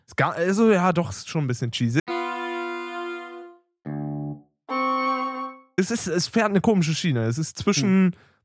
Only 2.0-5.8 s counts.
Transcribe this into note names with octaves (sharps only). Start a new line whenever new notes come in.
B3 F4
D2
C4 C#6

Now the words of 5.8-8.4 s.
Es, ist, es fährt eine komische Schiene. Es ist zwischen.